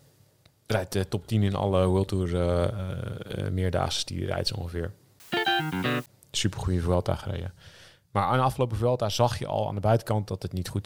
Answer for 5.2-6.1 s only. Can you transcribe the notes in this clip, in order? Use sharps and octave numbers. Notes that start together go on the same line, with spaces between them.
F4 A4
F4 G5
D#3
F#2
B2 D3